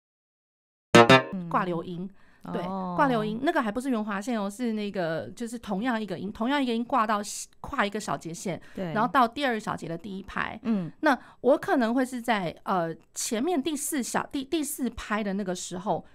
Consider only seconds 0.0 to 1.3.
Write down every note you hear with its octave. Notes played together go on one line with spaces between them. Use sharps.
A#2
C3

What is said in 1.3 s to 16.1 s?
挂留音，对，挂留音，那个还不是圆滑线哦，是那个就是同样一个音，同样一个音挂到跨一个小节线，对，然后到第二小节的第一拍，嗯，那我可能会是在呃前面第四小第第四拍的那个时候。